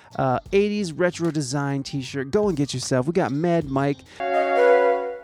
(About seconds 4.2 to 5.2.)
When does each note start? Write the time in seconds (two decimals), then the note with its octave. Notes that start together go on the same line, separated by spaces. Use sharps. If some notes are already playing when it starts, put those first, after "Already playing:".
Already playing: C#4 F#4 C#5 F5
4.34 D#5
4.56 B4